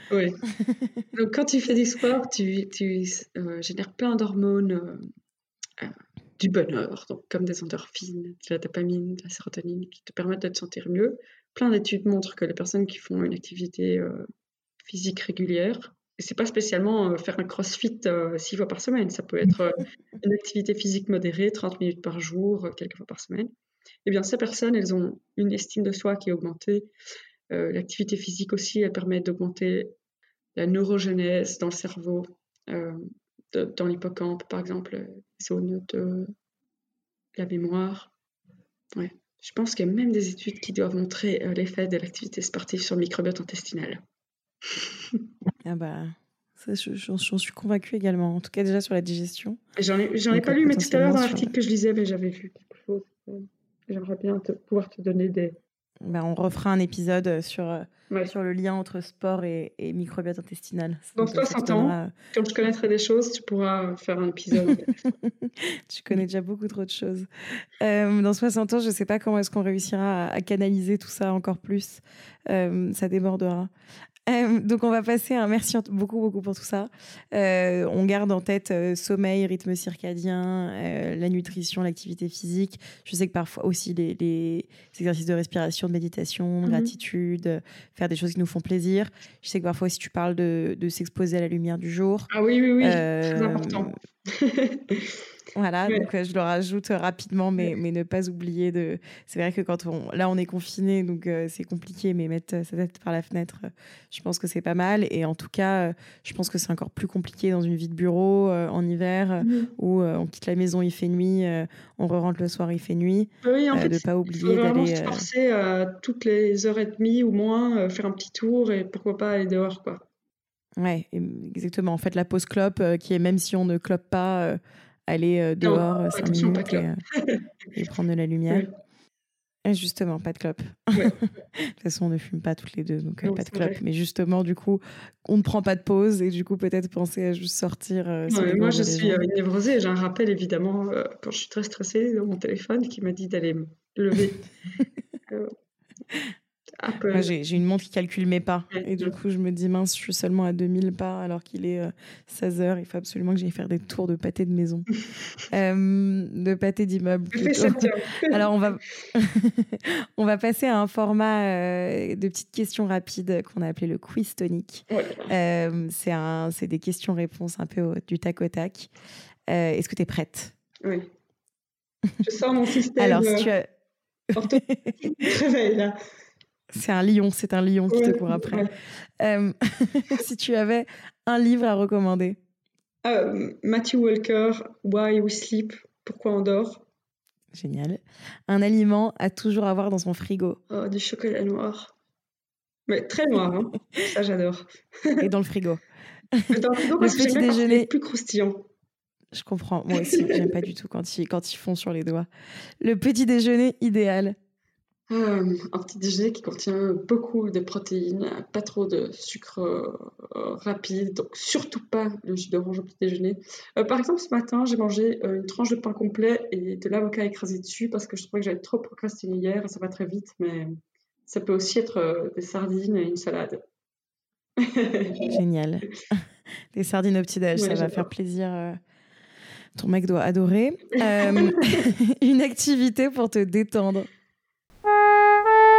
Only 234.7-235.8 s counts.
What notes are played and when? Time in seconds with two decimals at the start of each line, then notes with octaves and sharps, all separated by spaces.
234.87 G#4
235.46 A4